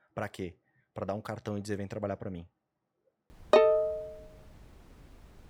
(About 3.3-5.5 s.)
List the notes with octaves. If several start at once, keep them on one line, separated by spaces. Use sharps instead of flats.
A4 D#5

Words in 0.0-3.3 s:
Pra quê? Pra dar um cartão e dizer vem trabalhar pra mim.